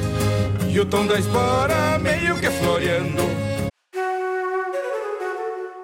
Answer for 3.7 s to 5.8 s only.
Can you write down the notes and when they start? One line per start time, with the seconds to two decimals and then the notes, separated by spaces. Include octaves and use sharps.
3.94 F#4
4.73 C#5
4.83 B4
4.92 A4
5.02 G#4
5.19 F#4
5.37 A4
5.55 F#4